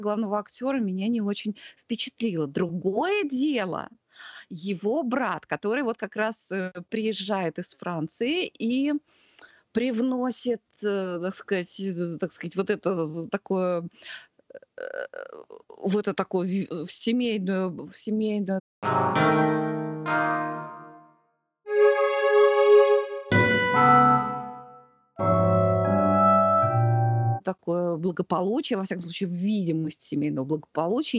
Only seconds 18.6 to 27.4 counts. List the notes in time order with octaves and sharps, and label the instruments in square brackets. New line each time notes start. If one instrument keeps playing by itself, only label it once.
[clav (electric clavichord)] G#2 C3 F#3
[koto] D#3 [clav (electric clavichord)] A3 A#4 G5
[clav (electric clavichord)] A#3 D#4 F4
[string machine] G#4 C#5
[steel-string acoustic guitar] B4
[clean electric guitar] C#2 B3 A4
[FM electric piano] F2 G#2 [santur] F#3 C5 C#6 [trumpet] E5
[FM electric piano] G2 G#5 [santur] D4
[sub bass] A#2 [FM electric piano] G5